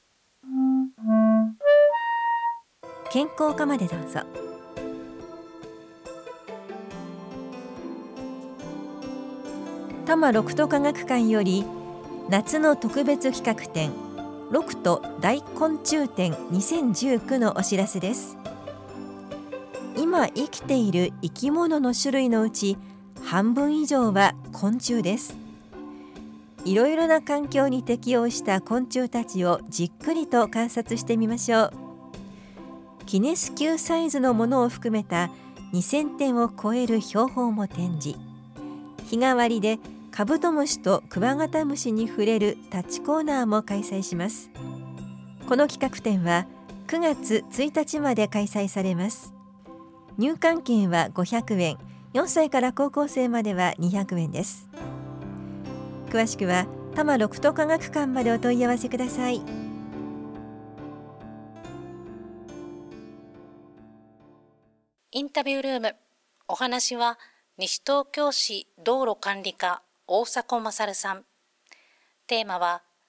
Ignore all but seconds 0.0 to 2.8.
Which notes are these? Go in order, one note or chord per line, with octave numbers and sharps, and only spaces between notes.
C4
A3
D5
A#5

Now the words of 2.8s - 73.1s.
健康課までどうぞ。多摩六都科学館より夏の特別企画展 六都大昆虫展2019のお知らせです。今生きている生き物の種類のうち半分以上は昆虫です。いろいろな環境に適応した昆虫たちをじっくりと観察してみましょう。キネス級サイズのものを含めた 2000点を超える標本も展示。日替わりでカブトムシとクワガタムシに触れるタッチコーナーも開催します。この企画展は 9月1日まで開催されます。入館券は500円。4歳から高校生までは200円です。詳しくは多摩六都科学館までお問い合わせくださいインタビュールームお話は西東京市道路管理課大迫勝さん。テーマは、